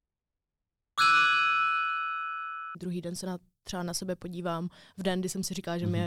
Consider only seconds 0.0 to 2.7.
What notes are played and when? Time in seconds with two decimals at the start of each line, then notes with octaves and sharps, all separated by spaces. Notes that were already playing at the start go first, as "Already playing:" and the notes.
0.98 D6 E6 F#6 G#6 D#7 F#7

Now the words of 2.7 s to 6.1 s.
druhý den se na, třeba na sebe podívám, v den, kdy jsem si říkala, že mi Mhm.